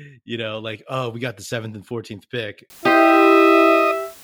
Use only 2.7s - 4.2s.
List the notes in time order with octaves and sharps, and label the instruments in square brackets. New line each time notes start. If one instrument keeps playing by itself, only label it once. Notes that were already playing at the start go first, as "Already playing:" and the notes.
[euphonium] E4 [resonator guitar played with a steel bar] G4 C5 [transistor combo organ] D#5 [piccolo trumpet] E5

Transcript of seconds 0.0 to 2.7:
you know, like oh, we got the seventh and fourteenth pick.